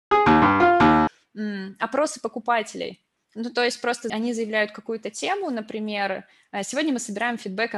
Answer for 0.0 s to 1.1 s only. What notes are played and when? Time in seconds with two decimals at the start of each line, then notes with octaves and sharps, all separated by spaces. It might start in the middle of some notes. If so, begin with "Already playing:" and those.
0.11 G#4
0.26 D#2
0.42 G2
0.60 F4
0.80 D#2